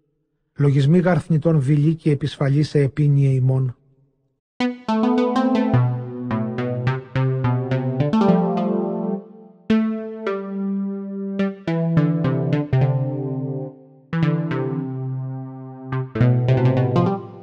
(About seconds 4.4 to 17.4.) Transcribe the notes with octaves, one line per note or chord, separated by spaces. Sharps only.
B3
A3
B3
B3
C4
A3
B2
A2
B2
C3
C3
B2
C3
D3
A3
G3
F3
F3
A3
G3
G3
E3
D3
C3
D3
C3
D3
E3
D3
C3
C3
A2
B2
C3
B2
C3
B2
F3
G3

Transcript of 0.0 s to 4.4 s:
λογισμοί γαρθνητών βιλή και επισφαλή σε επίνυε ημών